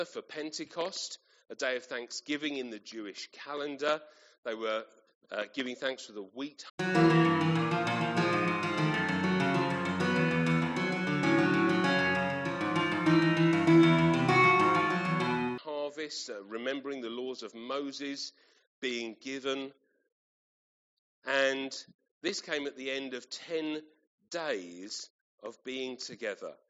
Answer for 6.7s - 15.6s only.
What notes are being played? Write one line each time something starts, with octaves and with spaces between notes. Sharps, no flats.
F#3
E3 A#3
E3
G2
E3
A#2
F3
A#2
F3
F3 G#3
G#2
G#2
F3
D#3 A3
F#2
F#2
F#3
C#3
F3
F#2
F#2
F#3 B3
E2
E2
E2
F2
F#3
F#3
D3
A2 C#4
F#3
A2
F#3
C#3 C#4
F#2
C#3
F#2
F3
G#2
F3
G#2
E3 D#4
E3
E3
G2
E2 E4
E2
E2
C3
G#2 F#4
F3
G#2
F3
F#3
E2
B2